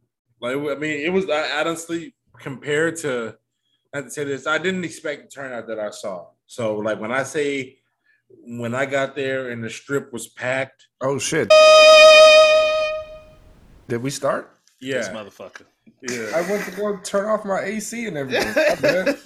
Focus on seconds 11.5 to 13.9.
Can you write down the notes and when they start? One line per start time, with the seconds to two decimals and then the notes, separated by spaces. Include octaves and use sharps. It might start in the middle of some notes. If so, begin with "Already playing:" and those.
Already playing: D#5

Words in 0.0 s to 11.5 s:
like I mean, it was I, honestly compared to. I have to say this. I didn't expect the turnout that I saw. So, like when I say when I got there and the strip was packed, Oh shit!